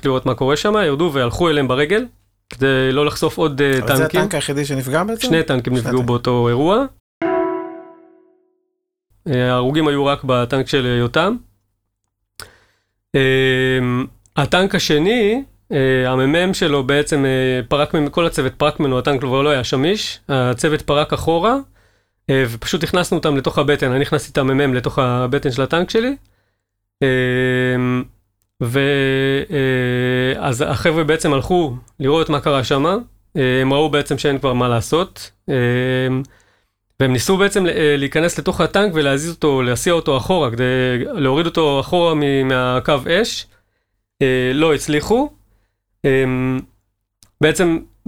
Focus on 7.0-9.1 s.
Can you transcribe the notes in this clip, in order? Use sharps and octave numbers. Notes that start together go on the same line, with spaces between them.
E4 F#4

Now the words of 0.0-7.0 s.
לראות מה קורה שם, ירדו והלכו אליהם ברגל, כדי לא לחשוף עוד אבל טנקים. אבל זה הטנק היחידי שנפגע בעצם? שני טנקים נפגעו טנק. באותו אירוע,